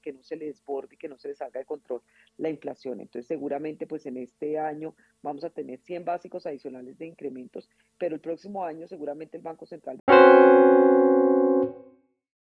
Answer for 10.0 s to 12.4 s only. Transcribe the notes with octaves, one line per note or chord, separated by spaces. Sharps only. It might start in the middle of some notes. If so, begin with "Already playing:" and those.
C4 C#4 F#4 B4 C5